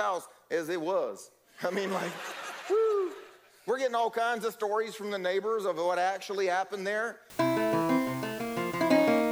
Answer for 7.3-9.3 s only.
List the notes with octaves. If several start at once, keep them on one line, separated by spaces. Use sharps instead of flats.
C3 E4
A3
E3
C4
C3
A3
A#3
F3
F3
E4
C#4 D#4
A#3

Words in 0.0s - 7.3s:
house as it was. I mean, like. We're getting all kinds of stories from the neighbors of what actually happened there.